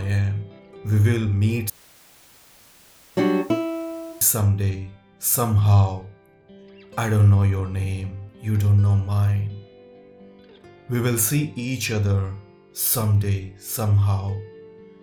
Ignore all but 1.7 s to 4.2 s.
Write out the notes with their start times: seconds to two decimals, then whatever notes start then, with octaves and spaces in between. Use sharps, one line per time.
3.17 F#3 G3 D4 F#4
3.50 E4